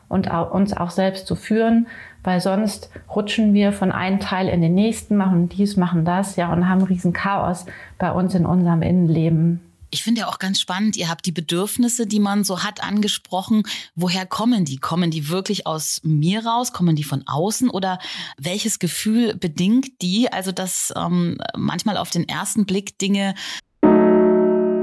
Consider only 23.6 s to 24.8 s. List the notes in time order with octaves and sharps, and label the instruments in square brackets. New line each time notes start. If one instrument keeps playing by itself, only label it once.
[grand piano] F#3 A3 D#4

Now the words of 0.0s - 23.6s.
und uns auch selbst zu führen, weil sonst rutschen wir von einem Teil in den nächsten, machen dies, machen das, ja, und haben riesen Chaos bei uns in unserem Innenleben. Ich finde ja auch ganz spannend, ihr habt die Bedürfnisse, die man so hat, angesprochen. Woher kommen die? Kommen die wirklich aus mir raus? Kommen die von außen? Oder welches Gefühl bedingt die? Also, dass ähm, manchmal auf den ersten Blick Dinge